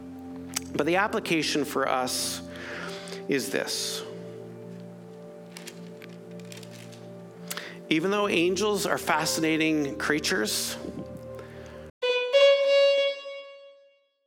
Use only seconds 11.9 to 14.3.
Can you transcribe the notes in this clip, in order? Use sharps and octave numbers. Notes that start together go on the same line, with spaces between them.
B4
C#5
C#5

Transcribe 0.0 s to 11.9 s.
But the application for us is this. Even though angels are fascinating creatures,